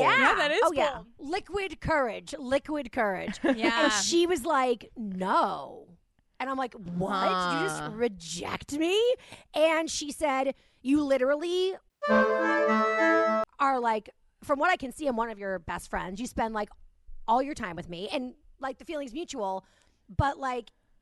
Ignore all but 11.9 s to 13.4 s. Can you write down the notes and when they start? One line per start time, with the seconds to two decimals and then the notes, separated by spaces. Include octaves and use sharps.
12.03 D5
12.09 A3 C5
12.29 C5
12.39 E4 A4
12.49 D5
12.68 A3 E5
12.97 E4 A4
13.27 A3